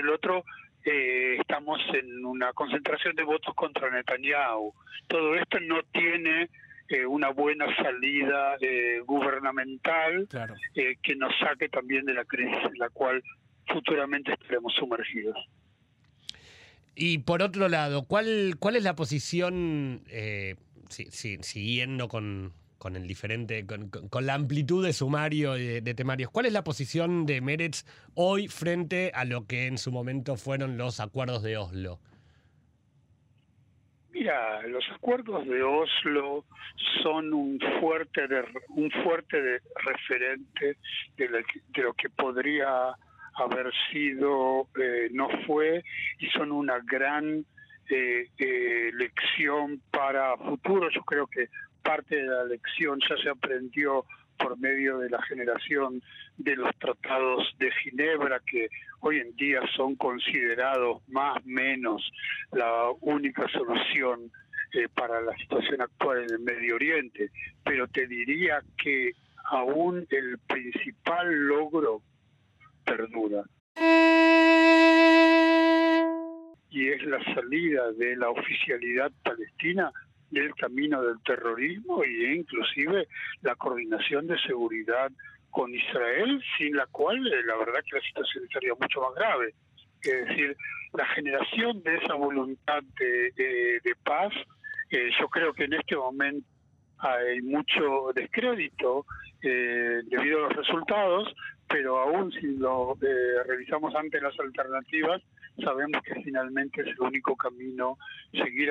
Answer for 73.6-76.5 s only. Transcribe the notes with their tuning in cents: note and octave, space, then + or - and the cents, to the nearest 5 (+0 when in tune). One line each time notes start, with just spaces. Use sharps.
E4 -15